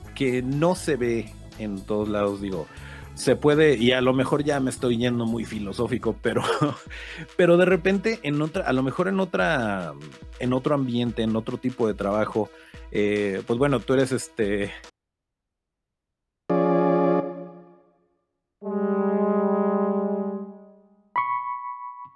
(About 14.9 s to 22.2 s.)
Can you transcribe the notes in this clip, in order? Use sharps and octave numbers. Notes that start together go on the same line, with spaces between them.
F3 C#4 G#4 D5
G3 G#3
B5 C#6